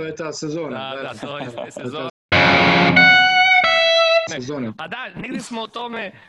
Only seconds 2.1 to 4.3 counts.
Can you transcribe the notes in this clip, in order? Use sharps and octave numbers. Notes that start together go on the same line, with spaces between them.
F2 C#3
F#5
E5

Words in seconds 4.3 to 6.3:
sezone. A da, negdje smo o tome